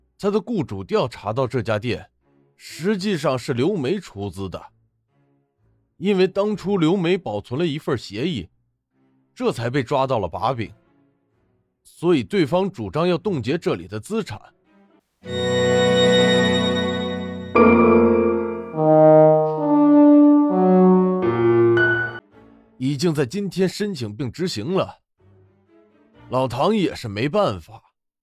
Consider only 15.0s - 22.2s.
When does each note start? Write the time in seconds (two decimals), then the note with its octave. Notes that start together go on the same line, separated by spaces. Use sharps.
15.27 F#2 B2 A3 F#4 B4 A#6
17.55 F2 A3 A#3 D6 D7
18.75 D#3
19.59 D4
20.50 F#3
21.22 A#2
21.77 F#6